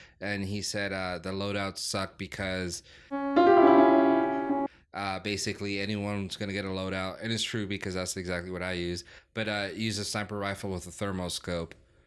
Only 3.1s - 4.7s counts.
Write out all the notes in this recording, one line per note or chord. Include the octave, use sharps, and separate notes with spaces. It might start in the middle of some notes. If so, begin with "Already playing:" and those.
Already playing: C#4
F4
G4
E4
C#4
E4
C#4
C#4